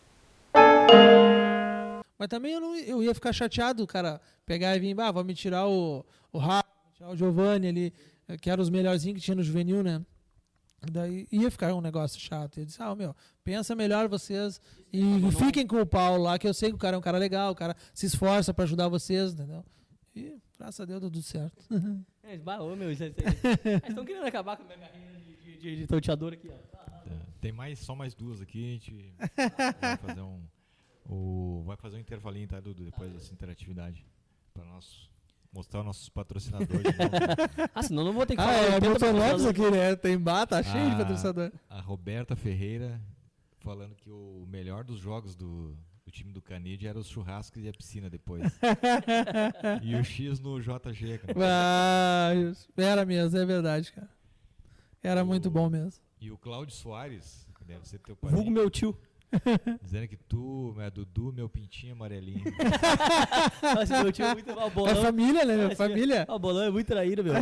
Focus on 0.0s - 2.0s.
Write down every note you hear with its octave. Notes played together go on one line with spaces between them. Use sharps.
D4 A4 G#5
G#3 A#4 F5